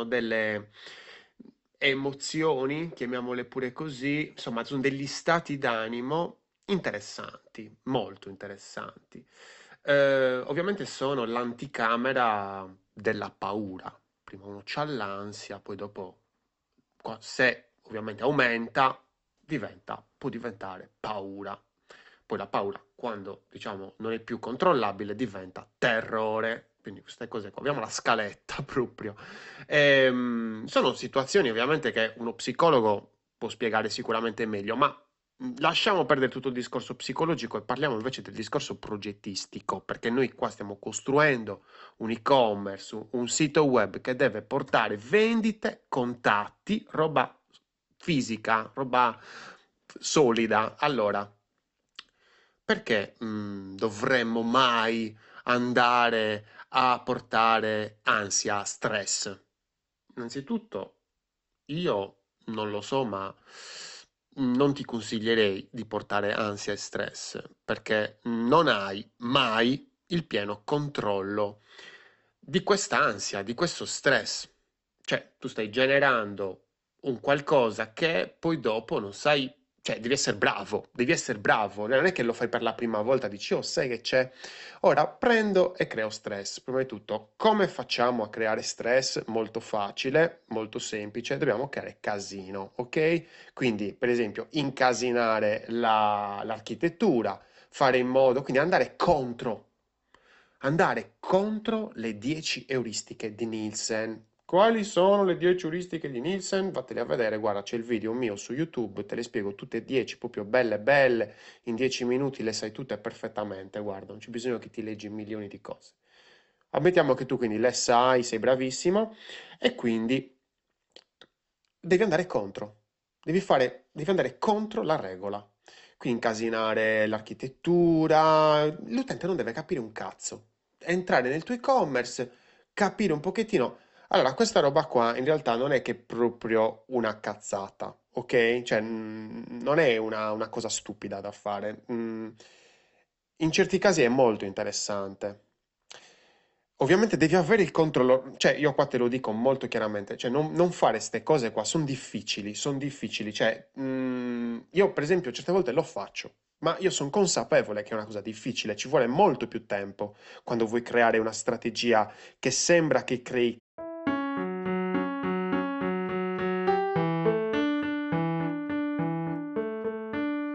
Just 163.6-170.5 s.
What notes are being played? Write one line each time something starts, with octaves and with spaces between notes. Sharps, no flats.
E4
C#4
F#3
F#3
C#4
F#3
C#4
F#3
F#3
F#3
G4
E3
A3
D4
D4
E3
D4
D4
E3
D4
A3
A3
D4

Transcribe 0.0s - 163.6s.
delle emozioni, chiamiamole pure così, insomma, sono degli stati d'animo interessanti, molto interessanti. Eh, ovviamente sono l'anticamera della paura. Prima uno c'ha l'ansia, poi dopo, se ovviamente aumenta, diventa, può diventare paura. Poi la paura, quando diciamo non è più controllabile, diventa terrore. Quindi queste cose qua, abbiamo la scaletta proprio. Ehm, sono situazioni ovviamente che uno psicologo può spiegare sicuramente meglio, ma lasciamo perdere tutto il discorso psicologico e parliamo invece del discorso progettistico, perché noi qua stiamo costruendo un e-commerce, un sito web che deve portare vendite, contatti, roba fisica, roba solida. Allora, perché mh, dovremmo mai andare a portare ansia, stress? Innanzitutto, io non lo so, ma non ti consiglierei di portare ansia e stress perché non hai mai il pieno controllo di questa ansia, di questo stress. Cioè, tu stai generando un qualcosa che poi dopo non sai, cioè devi essere bravo, devi essere bravo, non è che lo fai per la prima volta, dici, oh, sai che c'è? Ora prendo e creo stress. Prima di tutto, come facciamo a creare stress? Molto facile, molto semplice, dobbiamo creare casino, ok? Quindi, per esempio, incasinare la- l'architettura, fare in modo, quindi andare contro andare contro le 10 euristiche di Nielsen. Quali sono le 10 euristiche di Nielsen? Vattene a vedere, guarda, c'è il video mio su YouTube, te le spiego tutte e 10, proprio belle belle, in 10 minuti le sai tutte perfettamente, guarda, non c'è bisogno che ti leggi milioni di cose. Ammettiamo che tu quindi le sai, sei bravissimo e quindi devi andare contro, devi fare, devi andare contro la regola. Quindi incasinare l'architettura, l'utente non deve capire un cazzo. Entrare nel tuo e-commerce, capire un pochettino. Allora, questa roba qua in realtà non è che è proprio una cazzata, ok? Cioè, mm, non è una, una cosa stupida da fare. Mm, in certi casi è molto interessante. Ovviamente devi avere il controllo, cioè io qua te lo dico molto chiaramente, cioè non, non fare queste cose qua, sono difficili, sono difficili, cioè mm, io per esempio certe volte lo faccio, ma io sono consapevole che è una cosa difficile, ci vuole molto più tempo quando vuoi creare una strategia che sembra che crei